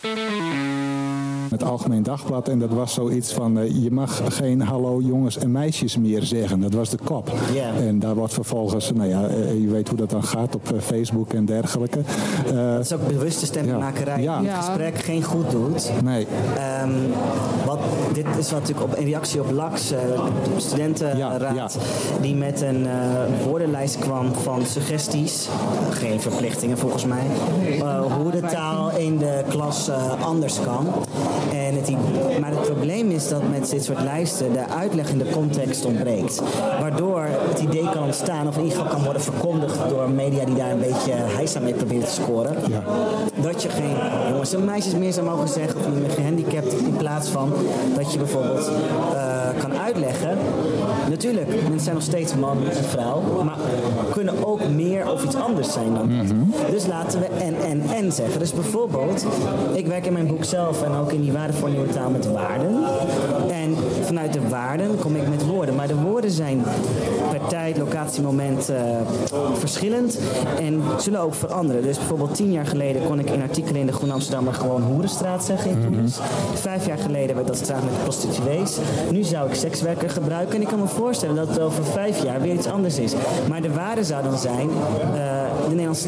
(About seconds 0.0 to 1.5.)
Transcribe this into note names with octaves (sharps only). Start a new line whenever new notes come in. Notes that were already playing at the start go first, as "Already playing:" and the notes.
A3
A3
G#3
E3
C#3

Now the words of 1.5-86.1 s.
het Algemeen Dagblad. En dat was zoiets van, uh, je mag geen hallo jongens en meisjes meer zeggen. Dat was de kop. Yeah. En daar wordt vervolgens, nou ja, uh, je weet hoe dat dan gaat op Facebook en dergelijke. dat is ook bewuste stemmenmakerij. Ja. Die het gesprek geen goed doet. Nee. Um, wat, dit is natuurlijk op, in reactie op LAX, de studentenraad, ja, ja. die met een woordenlijst kwam van suggesties. Geen verplichtingen volgens mij. eh, hoe de taal in de klas eh, anders kan. En het, maar het probleem is dat met dit soort lijsten de uitleg in de context ontbreekt. Waardoor het idee kan ontstaan, of in ieder geval kan worden verkondigd door media die daar een beetje heisa mee proberen te scoren. Dat je geen jongens en meisjes meer zou mogen zeggen, of niet meer gehandicapt, in plaats van dat je bijvoorbeeld eh, kan uitleggen. Natuurlijk, mensen zijn nog steeds man en vrouw, maar kunnen ook meer of iets anders zijn dan dat. Dus laten we en, en, en zeggen. Dus bijvoorbeeld, ik werk in mijn boek zelf en ook in die waarde voor nieuwe taal met waarden. En vanuit de waarden kom ik met woorden. Maar de woorden zijn per tijd, locatie, moment eh, verschillend en zullen ook veranderen. Dus bijvoorbeeld tien jaar geleden kon ik in artikelen in de Groen Amsterdammer gewoon hoerenstraat zeggen in Tunis. Vijf jaar geleden werd dat straat met prostituees. Nu zou ik sekswerker gebruiken en ik kan me voorstellen dat het over vijf jaar weer iets anders is. Maar de waarde zou dan zijn, eh, de Nederlandse